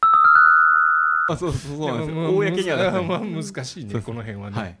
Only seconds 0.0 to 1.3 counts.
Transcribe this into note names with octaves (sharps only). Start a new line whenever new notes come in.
E6
D#6
F6
F#6